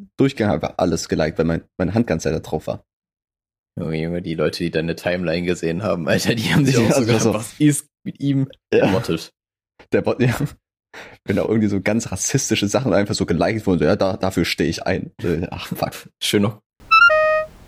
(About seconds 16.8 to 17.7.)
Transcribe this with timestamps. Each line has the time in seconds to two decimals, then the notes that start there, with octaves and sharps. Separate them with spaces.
16.91 E6
17.01 F6
17.10 D#5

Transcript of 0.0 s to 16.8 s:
durchgegangen, einfach alles geliked, weil mein, meine Hand ganz da drauf war. Junge, Junge, die Leute, die deine Timeline gesehen haben, Alter, die haben sich Ja, auch so gedacht, was ist mit ihm ermottet. Der Bot, ja. Wenn da irgendwie so ganz rassistische Sachen einfach so geliked wurden, so, ja, da, dafür stehe ich ein. Ach, fuck. Schön noch